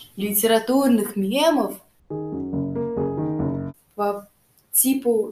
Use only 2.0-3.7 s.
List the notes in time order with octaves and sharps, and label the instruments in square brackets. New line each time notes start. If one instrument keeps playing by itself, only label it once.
[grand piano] D#3 G#4
F#2
F#1
A#3
F#1 G#4
D#3
F#1